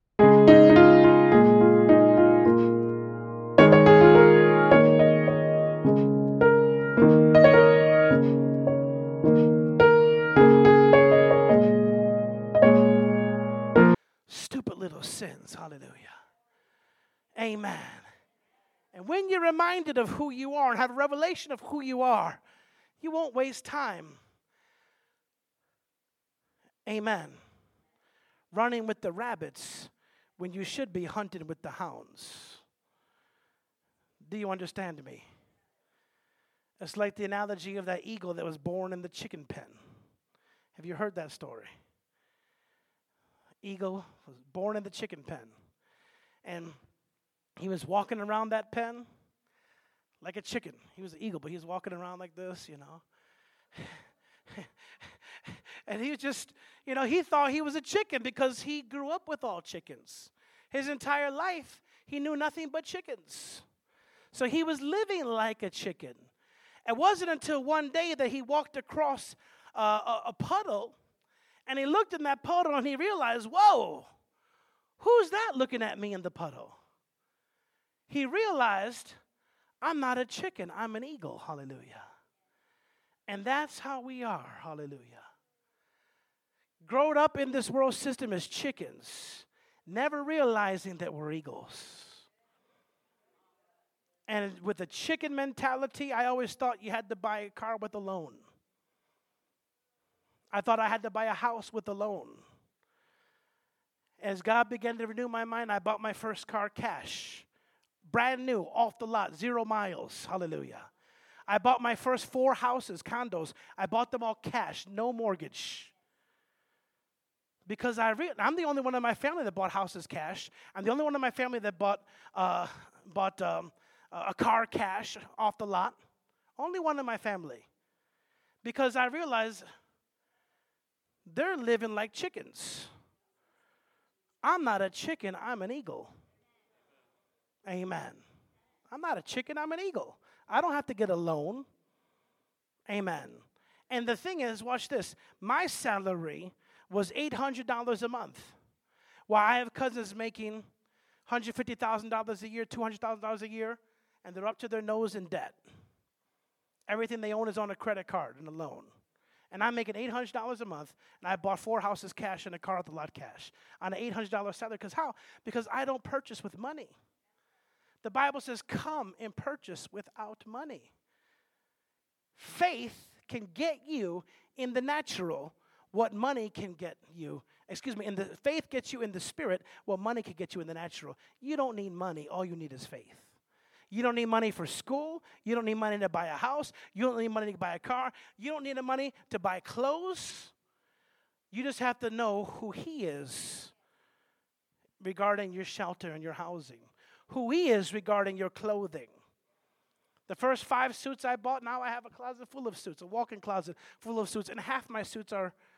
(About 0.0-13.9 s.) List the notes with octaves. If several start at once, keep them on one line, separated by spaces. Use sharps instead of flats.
C#3 G#3 G#4
D#4
D#4
F4
F4
A#2 G#3 G#4
F4
D#4
F4
A#2 A#3 F4
D#3 G#3 C#5
C#5
G#4
F4
A#4
D#3 A#3 C#5
D#5
C#5
C#3 G#3
A#4
D#3 A#3
D#5
C#5
A#4
C#3 A#3
C#5
D#3 A#3
A#4
C#3 A#3 G#4
G#4
C#5
D#5
C#5
A#2 G#3 D#5
D#5
A#2 G#3 C#5
F3 A#3 A#4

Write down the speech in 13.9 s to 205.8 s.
stupid little sins. Hallelujah. Amen. And when you're reminded of who you are and have a revelation of who you are, you won't waste time. Amen. Running with the rabbits when you should be hunting with the hounds. Do you understand me? It's like the analogy of that eagle that was born in the chicken pen. Have you heard that story? Eagle was born in the chicken pen. And he was walking around that pen like a chicken. He was an eagle, but he was walking around like this, you know. and he was just, you know, he thought he was a chicken because he grew up with all chickens. His entire life, he knew nothing but chickens. So he was living like a chicken. It wasn't until one day that he walked across uh, a, a puddle and he looked in that puddle and he realized, whoa, who's that looking at me in the puddle? He realized, I'm not a chicken, I'm an eagle. Hallelujah. And that's how we are. Hallelujah. Growing up in this world system as chickens, never realizing that we're eagles. And with the chicken mentality, I always thought you had to buy a car with a loan. I thought I had to buy a house with a loan. As God began to renew my mind, I bought my first car cash. Brand new, off the lot, zero miles. Hallelujah. I bought my first four houses, condos. I bought them all cash, no mortgage. Because I re- I'm the only one in my family that bought houses cash. I'm the only one in my family that bought, uh, bought um, a car cash off the lot. Only one in my family. Because I realized they're living like chickens. I'm not a chicken, I'm an eagle. Amen. I'm not a chicken, I'm an eagle. I don't have to get a loan. Amen. And the thing is, watch this my salary was $800 a month. While I have cousins making $150,000 a year, $200,000 a year, and they're up to their nose in debt. Everything they own is on a credit card and a loan. And I'm making $800 a month, and I bought four houses cash and a car at the lot cash on an $800 salary. Because how? Because I don't purchase with money. The Bible says, Come and purchase without money. Faith can get you in the natural what money can get you. Excuse me, in the faith gets you in the spirit, what money can get you in the natural. You don't need money, all you need is faith. You don't need money for school. You don't need money to buy a house. You don't need money to buy a car. You don't need the money to buy clothes. You just have to know who He is regarding your shelter and your housing, who He is regarding your clothing. The first five suits I bought, now I have a closet full of suits, a walk in closet full of suits, and half my suits are,